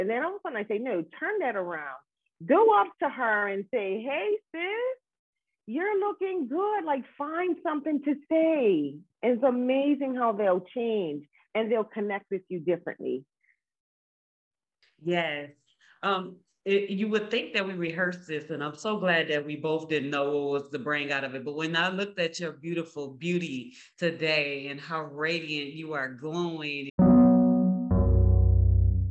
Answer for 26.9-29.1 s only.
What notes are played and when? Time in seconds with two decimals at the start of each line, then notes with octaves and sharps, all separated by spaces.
26.99 F#3 B3
27.91 B1 F#2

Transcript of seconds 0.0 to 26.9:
And then all of a sudden I say, no, turn that around. Go up to her and say, hey, sis, you're looking good. Like find something to say. And It's amazing how they'll change and they'll connect with you differently. Yes. Um, it, you would think that we rehearsed this, and I'm so glad that we both didn't know what was the bring out of it. But when I looked at your beautiful beauty today and how radiant you are glowing